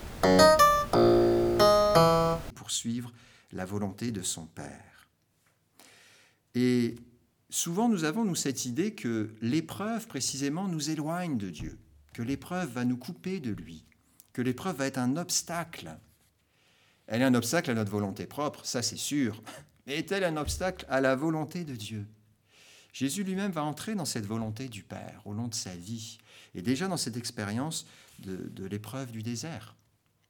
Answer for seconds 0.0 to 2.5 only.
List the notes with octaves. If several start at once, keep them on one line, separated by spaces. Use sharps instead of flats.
F#2
D#4
D5
A#1
G#3
E3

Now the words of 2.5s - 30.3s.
pour suivre la volonté de son Père. Et souvent nous avons, nous, cette idée que l'épreuve, précisément, nous éloigne de Dieu, que l'épreuve va nous couper de lui, que l'épreuve va être un obstacle elle est un obstacle à notre volonté propre, ça c'est sûr. Mais est-elle un obstacle à la volonté de Dieu? Jésus lui-même va entrer dans cette volonté du Père au long de sa vie, et déjà dans cette expérience de, l'épreuve du désert.